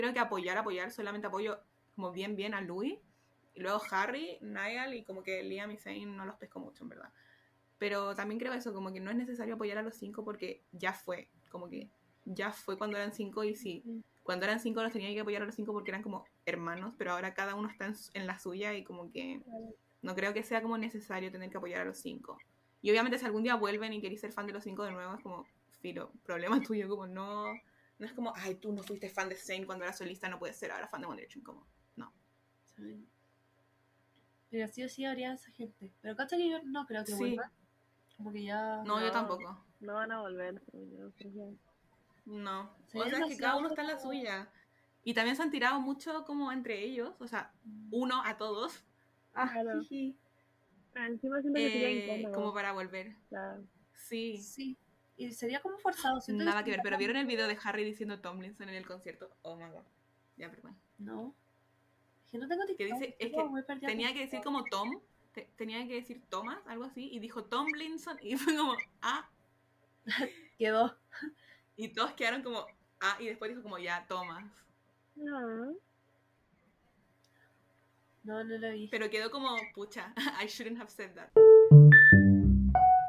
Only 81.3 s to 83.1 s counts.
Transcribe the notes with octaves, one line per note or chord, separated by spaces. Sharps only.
A4
D3
A6
G2
C2
F#5